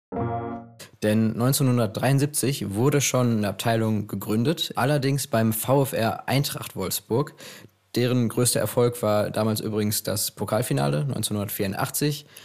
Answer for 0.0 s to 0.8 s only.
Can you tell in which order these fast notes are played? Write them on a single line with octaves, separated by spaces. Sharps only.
F#2 A#3 A#2